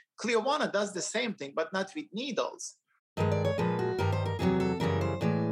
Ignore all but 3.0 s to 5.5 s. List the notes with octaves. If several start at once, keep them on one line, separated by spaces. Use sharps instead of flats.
G2 D#3 G#3 D#5
D5
C#5
A#2 F3 G#3 B4
F#4
G2 D#3 G3 A#4
C5
A#4
E2 C3 D#3 F#3 G#4
A4
F#2 C#3 E3 G3 A#4
C5
A2 E3 G#3 D5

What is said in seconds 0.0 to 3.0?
Cliovana does the same thing, but not with needles.